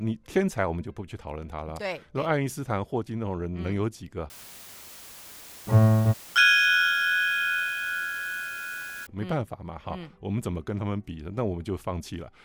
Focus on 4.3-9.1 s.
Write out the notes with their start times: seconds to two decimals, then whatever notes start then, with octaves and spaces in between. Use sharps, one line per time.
5.68 A2
6.36 F6 F#6 G#6 D#7 G7